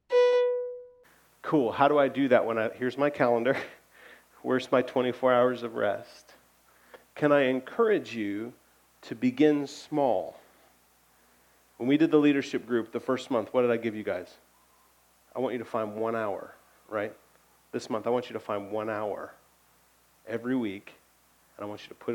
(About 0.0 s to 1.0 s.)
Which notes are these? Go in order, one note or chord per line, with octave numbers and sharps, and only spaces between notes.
B4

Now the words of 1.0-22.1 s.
Cool. How do I do that when I, here's my calendar. Where's my 24 hours of rest? can I encourage you to begin small? When we did the leadership group the first month, what did I give you guys? I want you to find one hour, right? This month, I want you to find one hour every week, and I want you to put